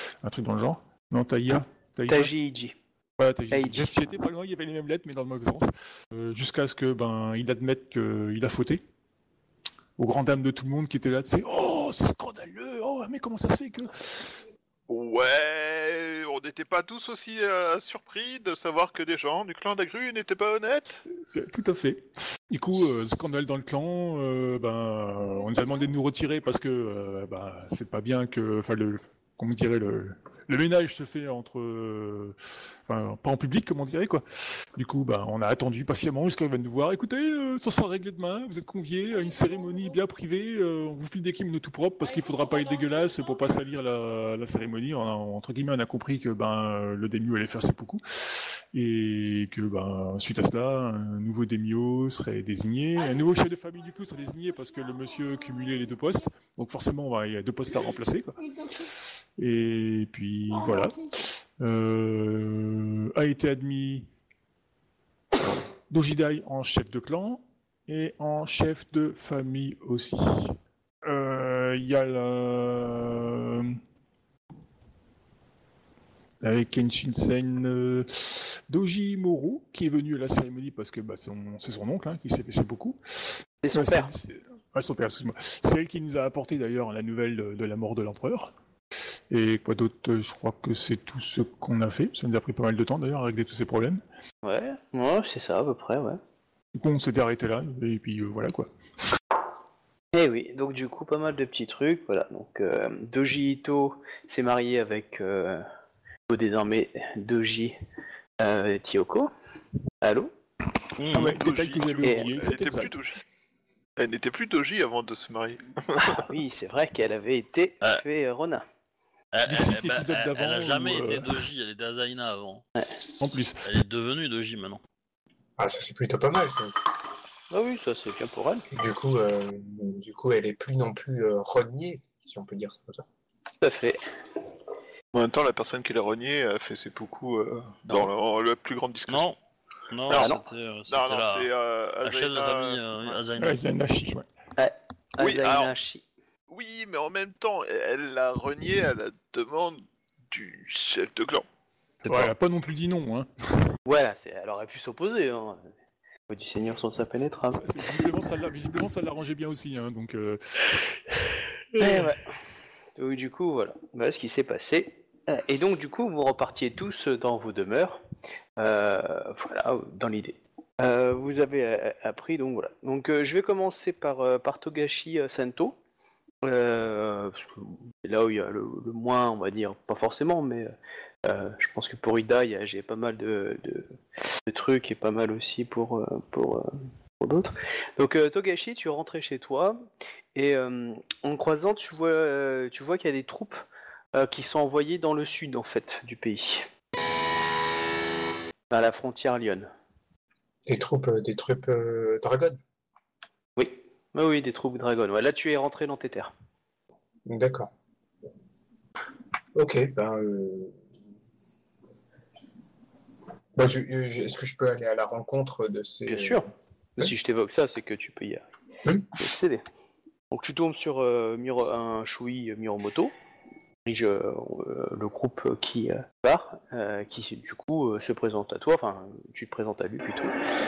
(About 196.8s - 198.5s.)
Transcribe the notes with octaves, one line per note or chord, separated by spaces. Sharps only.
G#4 B4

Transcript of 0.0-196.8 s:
un truc dans le genre. Non, Taïa. Taiji Iji. Voilà, Taiji. Taiji. J'y étais pas loin, il y avait les mêmes lettres, mais dans le mauvais sens. Euh, Jusqu'à ce que ben il admette qu'il a fauté. Aux grandes dames de tout le monde qui était là, tu sais, oh, c'est scandaleux, oh, mais comment ça fait que. Ouais, on n'était pas tous aussi euh, surpris de savoir que des gens du clan d'Agru n'étaient pas honnêtes. Tout à fait. Du coup, euh, scandale dans le clan, euh, ben, euh, on nous a demandé de nous retirer parce que euh, ben, c'est pas bien que, enfin, le, comment dirait le, ménage se fait entre, euh, enfin, pas en public, comme on dirait quoi. Du coup, ben, on a attendu patiemment jusqu'à viennent nous voir. Écoutez, euh, ça sera réglé demain. Vous êtes conviés à une cérémonie bien privée. euh, on vous file des kimonos tout propres parce qu'il faudra pas être dégueulasse pour pas salir la, cérémonie. Entre guillemets, on a compris que ben le demi allait faire ses poucous et que ben suite à cela, un nouveau Demio serait désigné, un nouveau chef de famille du coup serait désigné parce que le monsieur cumulait les deux postes, donc forcément ben, il y a deux postes à remplacer quoi. Et puis voilà, euh, a été admis Dojidai en chef de clan et en chef de famille aussi. Euh, Il y a la avec Kenshin Sen euh, Doji Moru qui est venu à la cérémonie parce que bah, c'est son, oncle hein, qui s'est fait beaucoup. C'est son Ouais, père. c'est- c'est- ouais, son père. C'est elle qui nous a apporté d'ailleurs la nouvelle de, de la mort de l'empereur. Et quoi d'autre euh, Je crois que c'est tout ce qu'on a fait. Ça nous a pris pas mal de temps d'ailleurs à régler tous ces problèmes. Ouais, ouais c'est ça à peu près, ouais. Du coup, on s'était arrêté là et puis euh, voilà quoi. Eh oui, donc du coup, pas mal de petits trucs, voilà. Donc, euh, Doji Ito s'est marié avec, euh, désormais, Doji euh, Tiyoko. Allô? Ah ouais, Doji, détail que j'avais oublié, Elle n'était plus. Doji. Elle n'était plus Doji avant de se marier. Ah oui, c'est vrai qu'elle avait été fait euh, Rona. Elle, Dixit, elle- bah, l'épisode elle- elle a jamais été euh, Doji, elle était Azaina avant. En plus. Elle est devenue Doji maintenant. Ah, ça c'est plutôt pas mal. quoi. Ah oui, ça c'est bien pour elle. Du coup, euh, du coup, elle est plus non plus euh, reniée, si on peut dire ça comme ça. Tout à fait. En même temps, la personne qui l'a renié a fait ses poucous euh, dans Non. la, la plus grande discrétion. Non, non, Ah, euh, la, c'est euh, la chef de la famille euh. Azaina. Ouais, Zanashi, ouais. Oui, Azaina alors-. Oui, mais en même temps, elle l'a renié à la demande du chef de clan. C'est Ouais, pas- elle a pas non plus dit non. Hein. Voilà, c'est... elle aurait pu s'opposer. Hein. Du Seigneur sans sa pénétrable. Visiblement, ça l'a- visiblement, ça l'arrangeait bien aussi. Hein, donc, euh, Eh ouais. Donc du coup, voilà. Voilà ce qui s'est passé. Euh, Et donc du coup, vous repartiez tous dans vos demeures. Euh, voilà, dans l'idée. Euh, vous avez euh, appris, donc voilà. Donc euh, je vais commencer par, euh, par Togashi euh, Sento. Euh, parce que c'est là où il y a le, le moins, on va dire, pas forcément, mais euh, je pense que pour Ida, j'ai pas mal de, de, de trucs et pas mal aussi pour, euh, pour, pour d'autres. Donc Togashi, tu es rentré chez toi et euh, en croisant, tu vois, tu vois qu'il y a des troupes qui sont envoyées dans le sud en fait du pays,